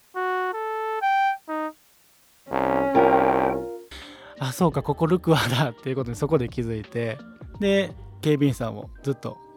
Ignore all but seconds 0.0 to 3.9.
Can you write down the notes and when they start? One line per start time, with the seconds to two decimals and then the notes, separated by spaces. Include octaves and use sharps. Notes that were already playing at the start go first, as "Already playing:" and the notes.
0.16 F#4
0.53 A4
1.02 G5
1.49 D#4
2.51 C2 C#4
2.95 C2 F4 A#4 G5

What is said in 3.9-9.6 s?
あそうかここルクアだっていうことにそこで気づいてで警備員さんをずっと